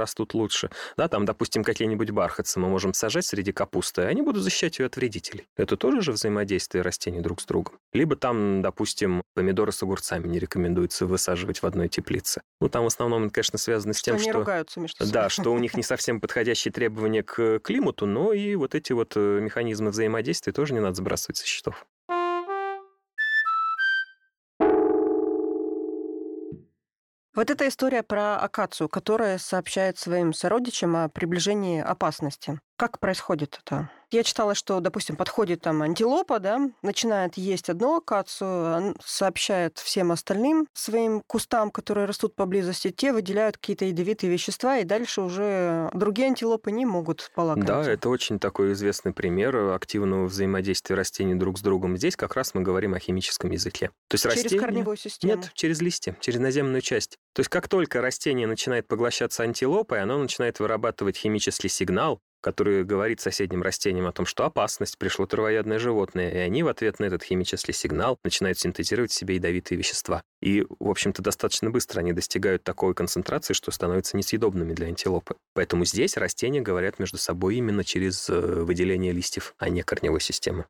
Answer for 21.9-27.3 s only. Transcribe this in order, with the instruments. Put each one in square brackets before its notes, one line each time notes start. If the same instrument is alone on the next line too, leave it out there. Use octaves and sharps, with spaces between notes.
[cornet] F4
G4
[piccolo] A6
E6
G6
[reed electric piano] D#4 E4 F#4 G#4 A4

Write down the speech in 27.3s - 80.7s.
Вот эта история про акацию, которая сообщает своим сородичам о приближении опасности. Как происходит это? Я читала, что, допустим, подходит там антилопа, да, начинает есть одну акацию, сообщает всем остальным своим кустам, которые растут поблизости, те выделяют какие-то ядовитые вещества, и дальше уже другие антилопы не могут полакомиться. Да, это очень такой известный пример активного взаимодействия растений друг с другом. Здесь как раз мы говорим о химическом языке. То есть Через растения... корневую систему? Нет, через листья, через наземную часть. То есть как только растение начинает поглощаться антилопой, оно начинает вырабатывать химический сигнал, который говорит соседним растениям о том, что опасность, пришло травоядное животное, и они в ответ на этот химический сигнал начинают синтезировать в себе ядовитые вещества. И, в общем-то, достаточно быстро они достигают такой концентрации, что становятся несъедобными для антилопы. Поэтому здесь растения говорят между собой именно через э, выделение листьев, а не корневой системы.